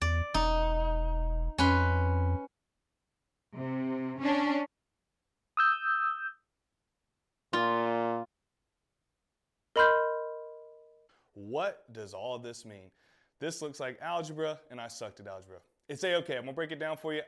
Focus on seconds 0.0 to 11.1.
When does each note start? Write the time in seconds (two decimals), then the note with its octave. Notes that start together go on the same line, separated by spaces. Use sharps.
0.01 E2 D5
0.34 E1 D#4
1.58 F2 C#4 B4 C6
3.54 C3
4.19 C#4 D4
5.57 D#6 E6 G6
7.53 A#2 F4
9.76 A#4 D#5 B5 C6 F6 G6